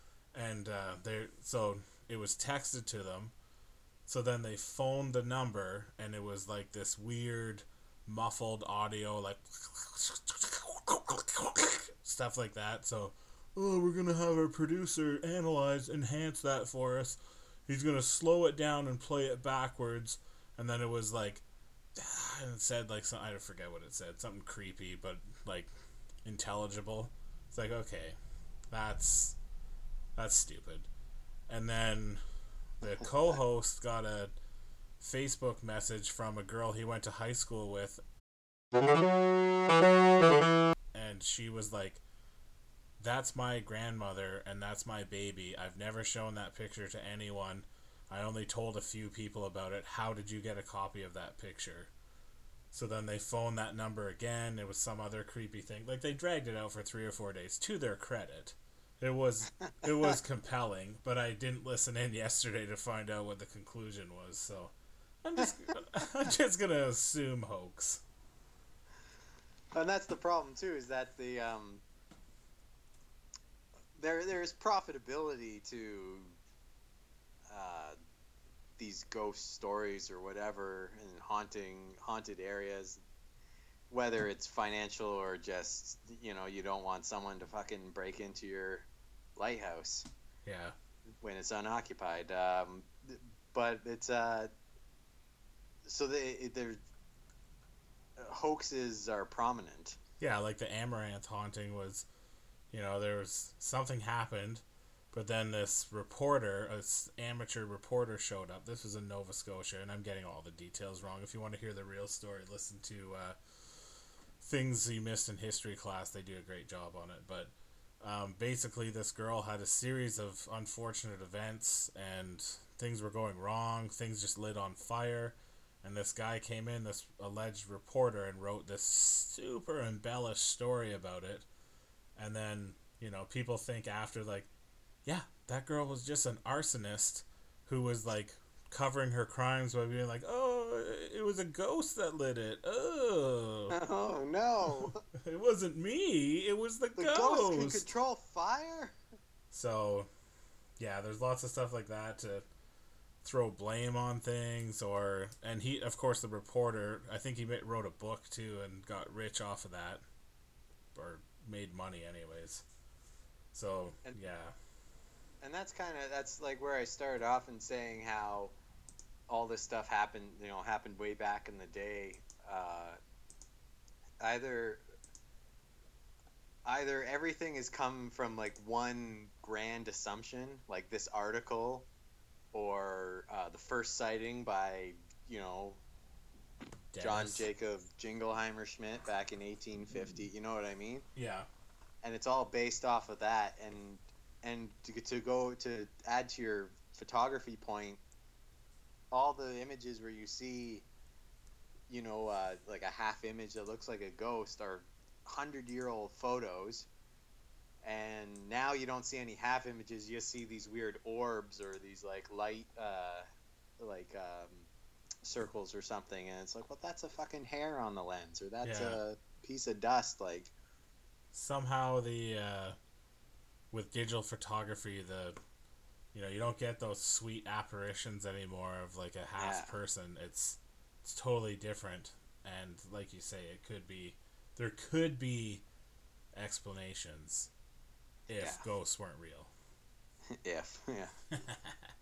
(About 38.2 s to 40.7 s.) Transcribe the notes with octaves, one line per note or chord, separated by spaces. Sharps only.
B2
C#3
D3
E3
F#3
E3
F#3
E3
D3
E3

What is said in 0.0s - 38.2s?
and uh, they so it was texted to them, so then they phoned the number, and it was like this weird muffled audio like stuff like that. So oh we're gonna have our producer analyze enhance that for us. He's gonna slow it down and play it backwards. And then it was like it said like some, I forget what it said something creepy but like intelligible it's like okay that's that's stupid and then the co-host got a Facebook message from a girl he went to high school with,